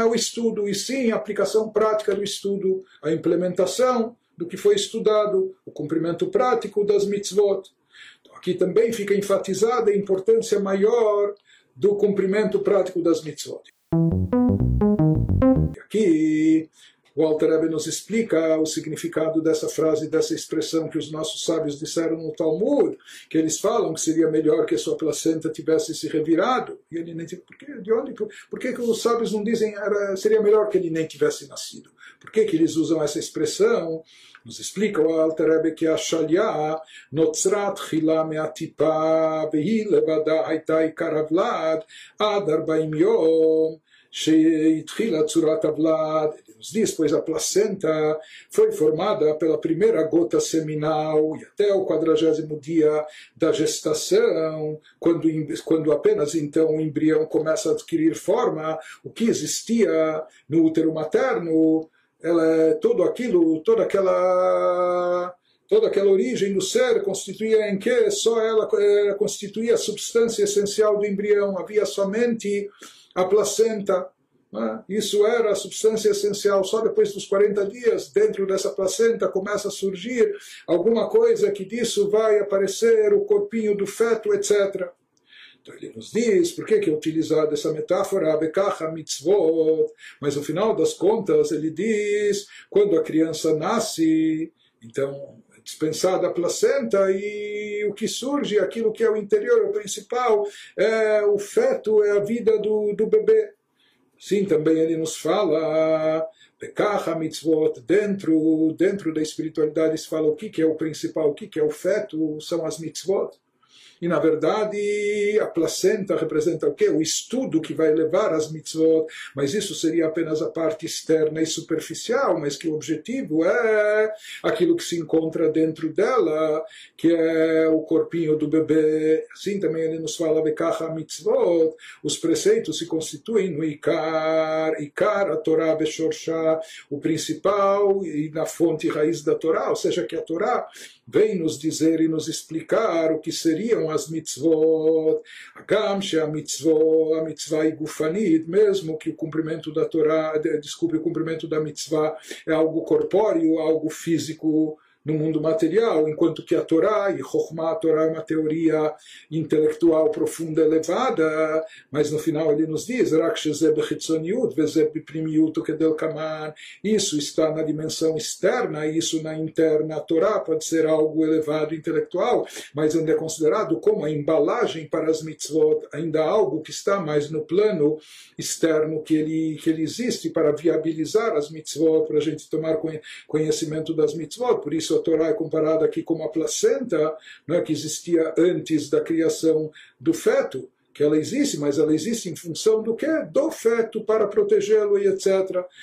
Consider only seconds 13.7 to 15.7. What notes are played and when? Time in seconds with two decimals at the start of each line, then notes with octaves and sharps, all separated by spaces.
13.93 E3
14.12 F#2
14.33 B3
14.49 G2
14.60 B1
14.81 G#3
14.99 D#3
15.15 A#1
15.29 F#1
15.42 C4
15.56 D#2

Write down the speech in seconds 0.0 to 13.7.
é o estudo, e sim a aplicação prática do estudo, a implementação do que foi estudado, o cumprimento prático das mitzvot. Então, aqui também fica enfatizada a importância maior do cumprimento prático das mitzvot.